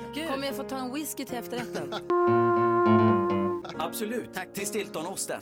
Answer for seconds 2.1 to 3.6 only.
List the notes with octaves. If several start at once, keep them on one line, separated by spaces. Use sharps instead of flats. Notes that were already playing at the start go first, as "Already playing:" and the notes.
Already playing: F4
A#2
A#2
A2
A2
G2
G2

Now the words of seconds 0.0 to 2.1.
Kommer jag få ta en whisky till efterrätten?